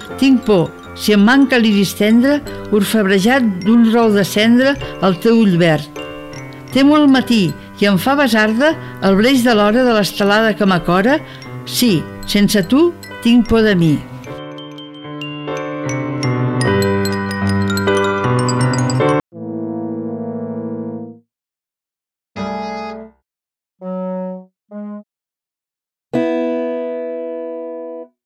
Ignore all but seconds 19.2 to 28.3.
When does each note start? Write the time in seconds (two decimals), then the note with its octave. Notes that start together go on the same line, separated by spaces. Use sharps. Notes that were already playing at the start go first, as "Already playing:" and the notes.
19.34 A2 E3 A#3
22.37 C2 G3 A3 G#4
23.82 F#3
24.70 G#3
26.13 B3 E4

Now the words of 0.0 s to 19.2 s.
Tinc por, si em manca l'iris tendre, orfebrejat d'un rol de cendra, el teu ull verd. Temo el matí i em fa besar-de el breix de l'hora de l'estelada que m'acora. Sí, sense tu tinc por de mi.